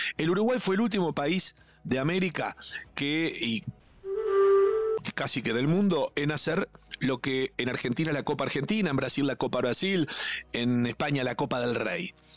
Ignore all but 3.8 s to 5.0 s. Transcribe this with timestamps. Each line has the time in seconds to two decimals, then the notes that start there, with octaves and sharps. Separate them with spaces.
4.04 G4
4.14 A4
4.25 G4
4.65 A4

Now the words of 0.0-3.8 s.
el Uruguay fue el último país de América que, y